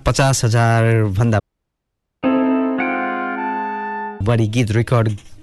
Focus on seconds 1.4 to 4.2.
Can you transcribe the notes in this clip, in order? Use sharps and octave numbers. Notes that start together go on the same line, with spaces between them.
C4 D#4 E4 A4
G#3 F4 F#5 G5
A5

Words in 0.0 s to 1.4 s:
पचास हजारभन्दा